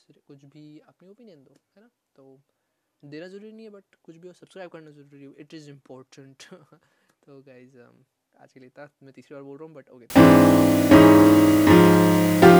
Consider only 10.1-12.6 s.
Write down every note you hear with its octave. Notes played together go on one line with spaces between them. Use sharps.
G#2 E3 C4 D4
G#2 E3 C#4 D#4
G#2 F3
F3 F4 G4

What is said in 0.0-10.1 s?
कुछ भी अपनी ओपिनियन दो है ना? तो देना ज़रूरी नहीं है बट कुछ भी हो सब्सक्राइब करना ज़रूरी हो। इट इज़ इम्पोर्टेंट तो गाइज़ um, आज के लिए था मैं तीसरी बार बोल रहा हूँ but okay